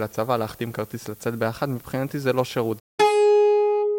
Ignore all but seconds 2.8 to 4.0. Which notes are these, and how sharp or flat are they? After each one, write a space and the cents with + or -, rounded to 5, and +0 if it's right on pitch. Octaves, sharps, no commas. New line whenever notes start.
G#4 +5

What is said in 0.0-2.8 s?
לצבא, להחתים כרטיס לצאת באחד, מבחינתי זה לא שירות,